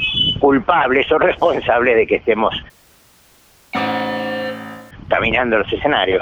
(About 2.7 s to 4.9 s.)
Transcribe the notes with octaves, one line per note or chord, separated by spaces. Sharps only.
A1 C5 F#5 D6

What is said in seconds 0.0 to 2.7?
culpables o responsables de que estemos